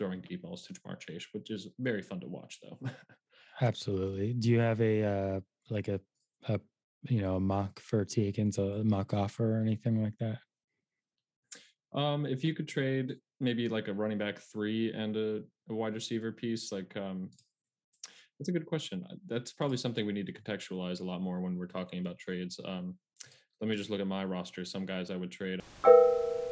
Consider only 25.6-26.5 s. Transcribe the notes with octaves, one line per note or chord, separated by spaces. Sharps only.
A#4 B4 E5 G5 E6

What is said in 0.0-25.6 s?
throwing deep balls to Ja'Marr Chase, which is very fun to watch, though. Absolutely. Do you have a uh, like a a you know a mock for Tee Higgins, a mock offer or anything like that? Um, if you could trade maybe like a running back three and a, a wide receiver piece, like um, that's a good question. That's probably something we need to contextualize a lot more when we're talking about trades. Um, let me just look at my roster. Some guys I would trade.